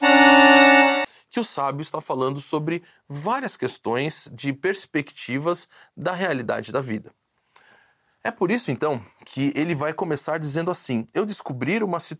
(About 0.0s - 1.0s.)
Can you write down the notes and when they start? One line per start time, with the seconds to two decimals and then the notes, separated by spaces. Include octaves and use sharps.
0.03 C#4 D4 F#5 A5 A#5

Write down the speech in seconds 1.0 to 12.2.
que o sábio está falando sobre várias questões de perspectivas da realidade da vida. É por isso, então, que ele vai começar dizendo assim: Eu descobri uma,